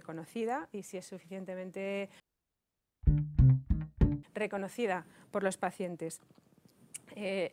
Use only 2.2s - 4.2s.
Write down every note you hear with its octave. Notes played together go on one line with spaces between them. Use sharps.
D3
C3
D#3
D3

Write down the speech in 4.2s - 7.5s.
reconocida por los pacientes. Eh,